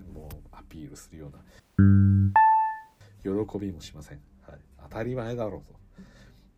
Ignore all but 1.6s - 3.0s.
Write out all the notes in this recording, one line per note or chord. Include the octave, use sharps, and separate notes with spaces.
G2
A5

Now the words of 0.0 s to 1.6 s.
もうアピールするような